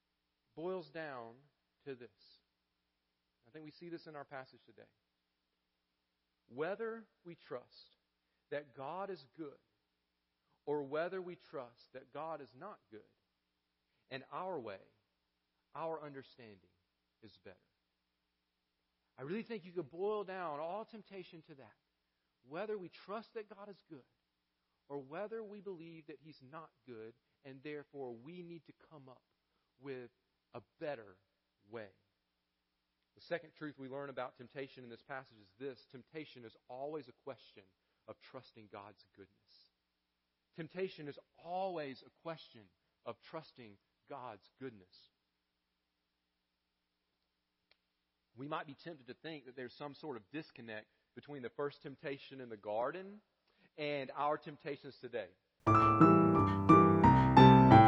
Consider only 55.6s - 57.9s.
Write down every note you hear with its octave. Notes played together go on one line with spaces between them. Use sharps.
A2 D6
E6
D6
E3 G3 E6
G2 D6
E3 G3 D6
C2 A#5
C3 G3 A5
A2 G5